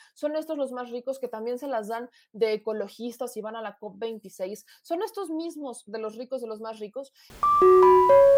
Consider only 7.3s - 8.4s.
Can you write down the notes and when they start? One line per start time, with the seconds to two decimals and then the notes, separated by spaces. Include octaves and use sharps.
7.43 D6
7.62 F#4
7.83 B5
8.09 C#5